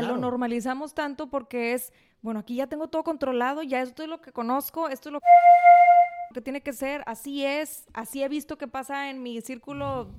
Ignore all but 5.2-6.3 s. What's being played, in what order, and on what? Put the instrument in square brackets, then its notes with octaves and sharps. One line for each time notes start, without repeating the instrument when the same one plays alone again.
[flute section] F5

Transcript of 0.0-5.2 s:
Claro. lo normalizamos tanto porque es, bueno, aquí ya tengo todo controlado, ya esto es lo que conozco, esto es lo